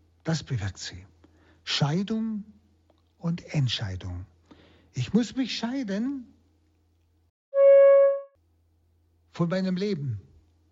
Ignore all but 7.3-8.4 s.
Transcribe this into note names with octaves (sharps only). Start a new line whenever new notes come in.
C#5